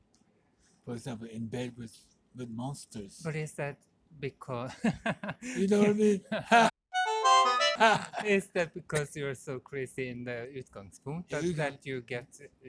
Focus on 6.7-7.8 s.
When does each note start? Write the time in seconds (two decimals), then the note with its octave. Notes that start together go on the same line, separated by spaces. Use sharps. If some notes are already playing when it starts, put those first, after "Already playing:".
6.94 F#5
7.06 A4
7.24 G4 C5 F5
7.45 B3 D#6
7.60 D5 E5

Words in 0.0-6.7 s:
for example, in bed with with monsters. But is that because You know what I mean?